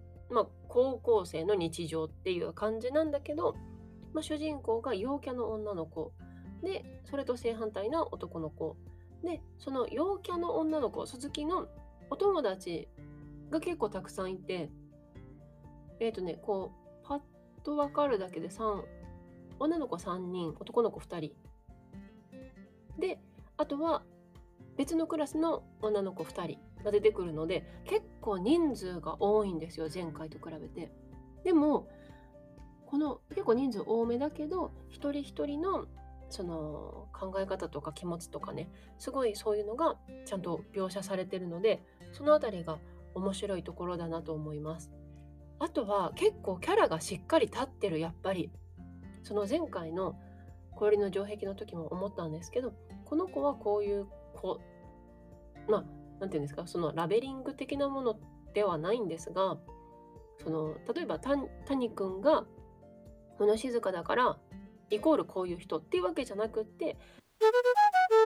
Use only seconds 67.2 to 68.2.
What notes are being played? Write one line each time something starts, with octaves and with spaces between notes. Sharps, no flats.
A4
B4
B4
G#5
F#5
A4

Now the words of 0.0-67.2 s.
まあ、高校生の日常っていう感じなんだけど、まあ、主人公が陽キャの女の子でそれと正反対な男の子でその陽キャの女の子鈴木のお友達が結構たくさんいてえっ、ー、とねこうパッ と分かるだけで3 女の子3人男の子2人 であとは 別のクラスの女の子2人が出てくるので結構人数が多いんですよ前回と比べて。でもこの結構人数多めだけど一人一人のその考え方とか気持ちとかねすごいそういうのがちゃんと描写されてるのでその辺りが面白いところだなと思います。あとは結構キャラがしっかり立ってるやっぱりその前回の氷の城壁の時も思ったんですけどこの子はこういう子まあ何て言うんですかそのラベリング的なものではないんですがその例えば谷君がこの静かだからイコールこういう人っていうわけじゃなくって